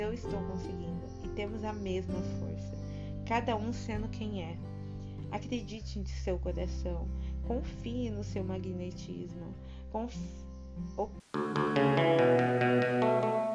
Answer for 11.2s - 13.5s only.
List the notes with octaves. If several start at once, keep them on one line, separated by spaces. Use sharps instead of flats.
D2
D2
C#3
E3
B2
B2
B2
B2
A3
A3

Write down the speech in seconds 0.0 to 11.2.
eu estou conseguindo. E temos a mesma força. Cada um sendo quem é. Acredite em seu coração. Confie no seu magnetismo. Conf...